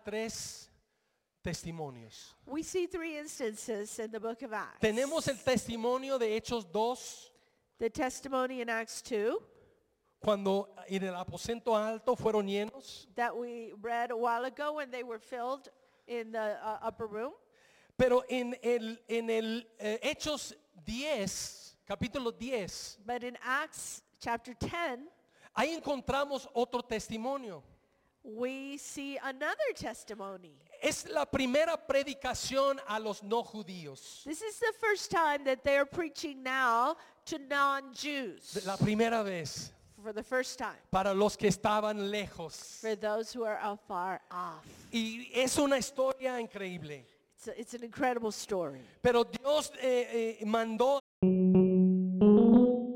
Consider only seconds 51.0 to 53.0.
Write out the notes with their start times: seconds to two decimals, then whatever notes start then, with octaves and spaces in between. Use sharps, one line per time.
51.23 F#3
51.55 F#3
52.21 G#3
52.37 A#3
52.54 B3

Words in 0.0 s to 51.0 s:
tres testimonios. We see three instances in the book of Acts. Tenemos el testimonio de Hechos 2, the testimony in Acts 2 cuando en el aposento alto fueron llenos, that we read a while ago when they were filled in the uh, upper room. pero en el, en el eh, Hechos 10, capítulo 10, But in Acts chapter 10, ahí encontramos otro testimonio. we see another testimony. Es la primera predicación a los no judíos. This is the first time that they are preaching now to non-Jews. La primera vez For the first time. para los que estaban lejos. For those who are afar off. Y es una historia increíble. It's, a- it's an incredible story. Pero Dios eh, eh, mandó